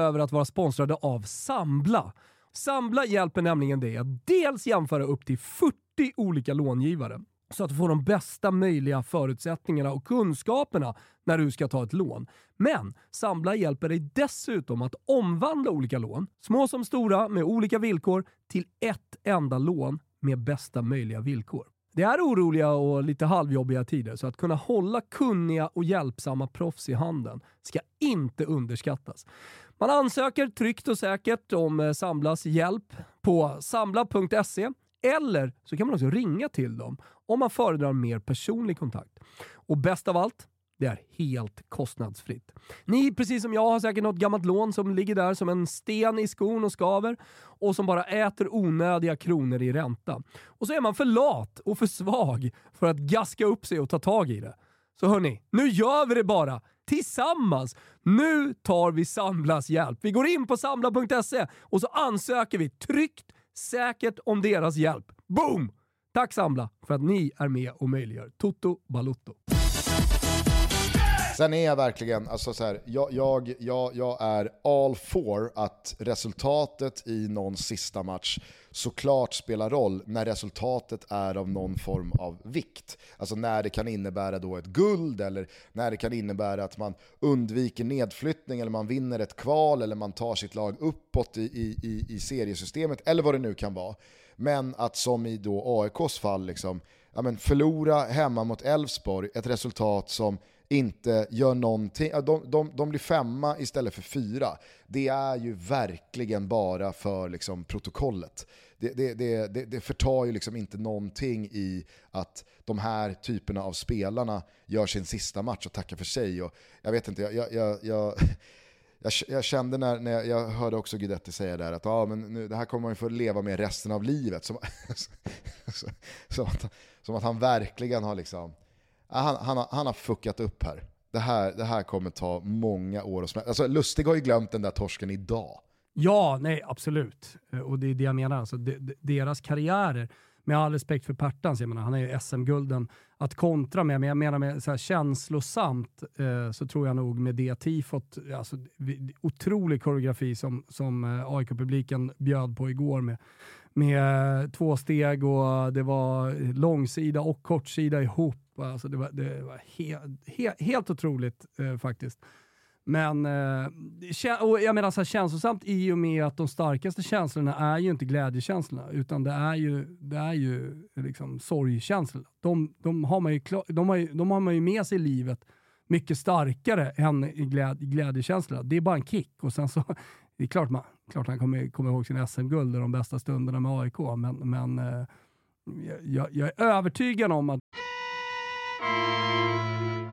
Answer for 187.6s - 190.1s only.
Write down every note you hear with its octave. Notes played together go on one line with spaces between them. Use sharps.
B4 A#5
A2 A#3 E4 F4 C6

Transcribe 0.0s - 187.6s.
över att vara sponsrade av Sambla. Sambla hjälper nämligen dig att dels jämföra upp till 40 olika långivare så att du får de bästa möjliga förutsättningarna och kunskaperna när du ska ta ett lån. Men Sambla hjälper dig dessutom att omvandla olika lån, små som stora med olika villkor, till ett enda lån med bästa möjliga villkor. Det är oroliga och lite halvjobbiga tider, så att kunna hålla kunniga och hjälpsamma proffs i handen ska inte underskattas. Man ansöker tryggt och säkert om eh, Samblas hjälp på sambla.se eller så kan man också ringa till dem om man föredrar mer personlig kontakt. Och bäst av allt, det är helt kostnadsfritt. Ni, precis som jag, har säkert något gammalt lån som ligger där som en sten i skon och skaver och som bara äter onödiga kronor i ränta. Och så är man för lat och för svag för att gaska upp sig och ta tag i det. Så hörni, nu gör vi det bara! Tillsammans! Nu tar vi Samblas hjälp. Vi går in på samla.se och så ansöker vi tryggt, säkert om deras hjälp. Boom! Tack Sambla för att ni är med och möjliggör Toto Balutto. Sen är jag verkligen, alltså så här, jag, jag, jag, jag är all for att resultatet i någon sista match såklart spelar roll när resultatet är av någon form av vikt. Alltså när det kan innebära då ett guld eller när det kan innebära att man undviker nedflyttning eller man vinner ett kval eller man tar sitt lag uppåt i, i, i seriesystemet eller vad det nu kan vara. Men att som i då AIKs fall, liksom, ja men förlora hemma mot Elfsborg, ett resultat som inte gör någonting. De, de, de blir femma istället för fyra. Det är ju verkligen bara för liksom, protokollet. Det, det, det, det, det förtar ju liksom inte någonting i att de här typerna av spelarna gör sin sista match och tackar för sig. Och jag vet inte, jag, jag, jag, jag jag, jag, kände när, när jag, jag hörde också Guidetti säga där att ah, men nu, det här kommer man ju få leva med resten av livet. Som, som, att, som att han verkligen har liksom han, han, han har fuckat upp här. Det här, det här kommer ta många år att smälta. Alltså, Lustig har ju glömt den där torsken idag. Ja, nej absolut. Eh, och det är det jag menar. Alltså, de, de, deras karriärer, med all respekt för Pertans, jag menar, han är ju SM-gulden, att kontra med, men jag menar med så här känslosamt, eh, så tror jag nog med det tifot, alltså, otrolig koreografi som, som eh, AIK-publiken bjöd på igår med, med eh, två steg och det var långsida och kortsida ihop Alltså det var, det var he, he, helt otroligt eh, faktiskt. Men eh, och jag menar så här, känslosamt i och med att de starkaste känslorna är ju inte glädjekänslorna, utan det är ju, det är ju liksom sorgkänslorna. De, de, har man ju, de, har ju, de har man ju med sig i livet mycket starkare än gläd, glädjekänslorna. Det är bara en kick och sen så, det är klart, man, klart han kommer, kommer ihåg sin SM-guld och de bästa stunderna med AIK, men, men eh, jag, jag, är övertygad om att